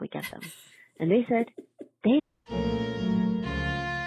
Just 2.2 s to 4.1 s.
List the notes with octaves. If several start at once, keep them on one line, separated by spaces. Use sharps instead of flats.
C2 A#2 F3 A3 C#4 A#4
A1 A2 F#3
C#2 C#3 F3 F4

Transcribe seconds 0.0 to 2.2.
we get them? And they said they